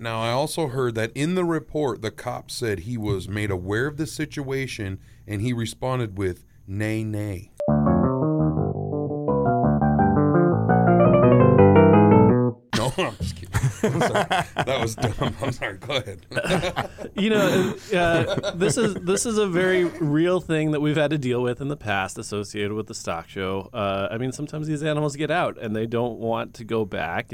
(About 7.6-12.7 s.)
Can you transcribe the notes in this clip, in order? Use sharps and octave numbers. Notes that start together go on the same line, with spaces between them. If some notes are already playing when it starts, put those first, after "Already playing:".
Already playing: D5
D2
F2 C#5
C3
D#3
D#2
G1
G1
D3
D3
C#2 B4
B2 F5
D2
D2 G5
G2 G5
D3
F3
A1
A#1 F#5
F3 F5
D5
C2 D#5
D5
B2 D#5
C#5
G1 C5
G2 B4
E3 A#4
G#2 G#4
B1 A4
B2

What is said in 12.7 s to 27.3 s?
No, I'm just kidding. I'm. That was dumb. I'm sorry. Go ahead. you know, uh, this is this is a very real thing that we've had to deal with in the past associated with the stock show. Uh, I mean, sometimes these animals get out and they don't want to go back,